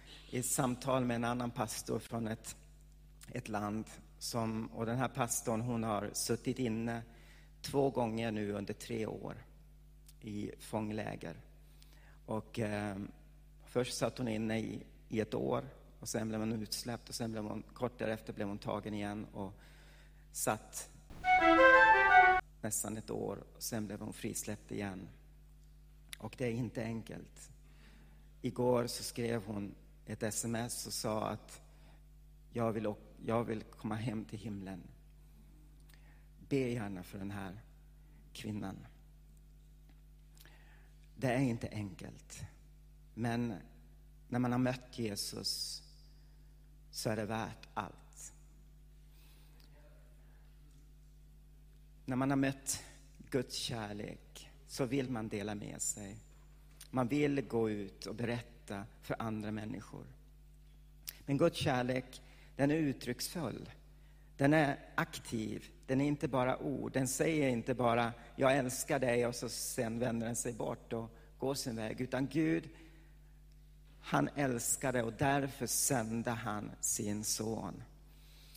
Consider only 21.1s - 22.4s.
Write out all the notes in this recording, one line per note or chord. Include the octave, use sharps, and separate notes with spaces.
F#5
E4
C5
A5
G4
F#5
F#4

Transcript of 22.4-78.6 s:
nästan ett år och sen blev hon frisläppt igen. Och det är inte enkelt. Igår så skrev hon ett sms och sa att jag vill, jag vill komma hem till himlen. Be gärna för den här kvinnan. Det är inte enkelt. Men när man har mött Jesus så är det värt allt. När man har mött Guds kärlek så vill man dela med sig. Man vill gå ut och berätta för andra människor. Men Guds kärlek, den är uttrycksfull. Den är aktiv. Den är inte bara ord. Den säger inte bara jag älskar dig och så sen vänder den sig bort och går sin väg. Utan Gud, han älskade och därför sände han sin son.